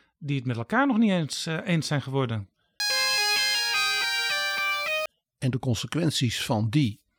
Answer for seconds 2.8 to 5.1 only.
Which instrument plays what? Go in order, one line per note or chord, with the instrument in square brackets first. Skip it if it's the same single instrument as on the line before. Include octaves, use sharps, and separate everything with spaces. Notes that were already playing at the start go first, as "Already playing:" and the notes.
Already playing: [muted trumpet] G#5
[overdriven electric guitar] C5
G#4
C5
A#4
[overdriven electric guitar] G#4 [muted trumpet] G5
[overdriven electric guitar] A#4
D5
D5
D#5